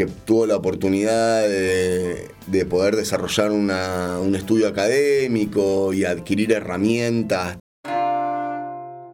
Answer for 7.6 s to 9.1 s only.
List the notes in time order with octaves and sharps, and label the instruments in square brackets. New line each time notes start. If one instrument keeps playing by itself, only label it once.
[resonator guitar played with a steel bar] C3 F4 [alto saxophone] D4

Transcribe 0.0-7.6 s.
que tuvo la oportunidad de, poder desarrollar un estudio académico y adquirir herramientas